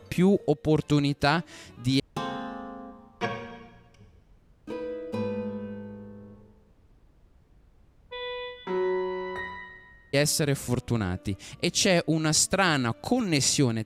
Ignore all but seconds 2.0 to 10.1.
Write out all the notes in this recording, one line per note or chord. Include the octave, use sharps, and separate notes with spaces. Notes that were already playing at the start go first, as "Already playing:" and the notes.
G#3 A#3 C4 A4
F3 A#3 A#4 C#5 G5
D#4 E4 A#4 B4
G#2 A3 G4 B4
B4
F#3 B5
A#6